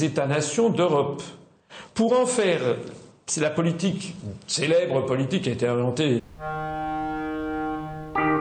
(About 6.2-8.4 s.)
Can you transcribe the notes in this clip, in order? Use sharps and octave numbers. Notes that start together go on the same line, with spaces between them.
D#3
D#3 G4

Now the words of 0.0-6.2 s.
États-nations d'Europe pour en faire c'est la politique, célèbre politique qui a été inventée